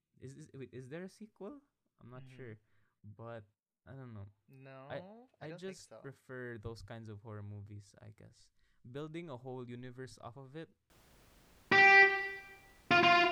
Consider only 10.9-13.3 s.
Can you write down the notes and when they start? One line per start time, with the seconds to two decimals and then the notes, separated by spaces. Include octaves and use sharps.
11.72 G4
12.91 F4
13.03 F4